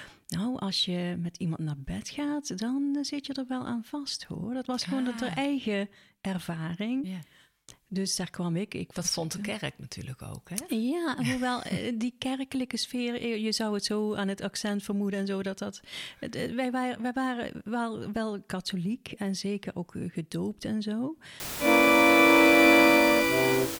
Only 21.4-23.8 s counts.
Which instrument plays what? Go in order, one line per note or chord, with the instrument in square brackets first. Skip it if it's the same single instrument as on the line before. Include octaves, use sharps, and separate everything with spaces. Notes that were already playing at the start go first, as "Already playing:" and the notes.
[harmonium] A#3 D5 [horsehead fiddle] C#4 E4 [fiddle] B4 D6
[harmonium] C3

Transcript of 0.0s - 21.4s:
Nou, als je met iemand naar bed gaat, dan zit je er wel aan vast hoor. Dat was gewoon ah. de eigen ervaring. Dus daar kwam ik. ik dat vond de kerk natuurlijk ook, hè? Ja, hoewel eh, die kerkelijke sfeer, eh, je zou het zo aan het accent vermoeden en zo, dat dat... Eh, wij waren, wij waren wel, wel katholiek en zeker ook gedoopt en zo.